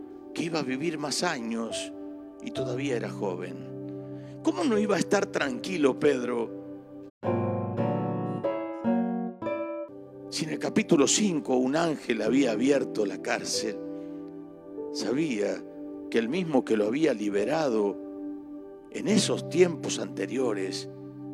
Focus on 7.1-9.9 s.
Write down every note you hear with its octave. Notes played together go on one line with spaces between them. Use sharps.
G#2 B2 F#3 A#3 C4 F4
A#2 D3 E3 F#3 A3 B3
D#4 E4 G#4 C#5 E5
F#3 A#3
E4 D5